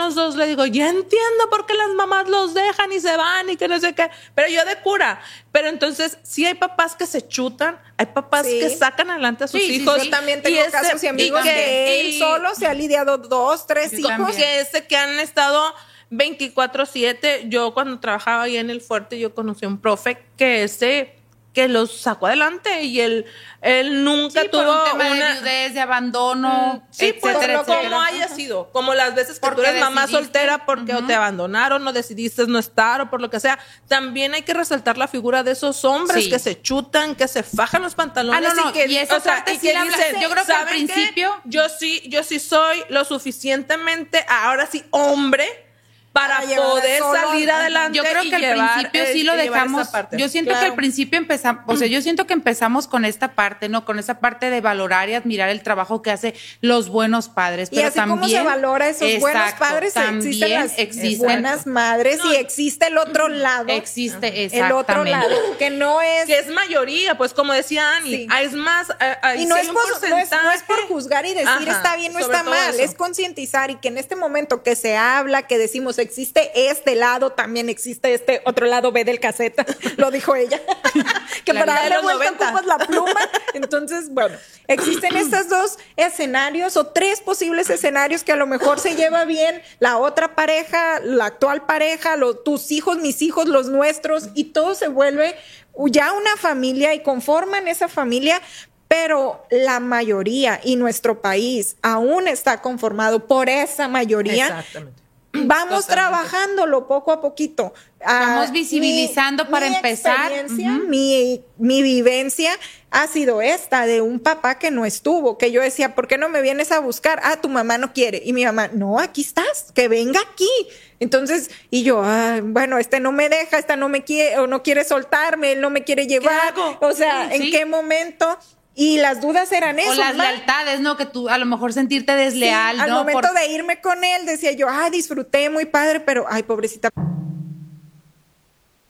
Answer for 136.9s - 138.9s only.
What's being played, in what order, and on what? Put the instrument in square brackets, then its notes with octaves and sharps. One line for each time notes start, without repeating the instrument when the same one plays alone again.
[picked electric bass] D3 D#3 F3 F#3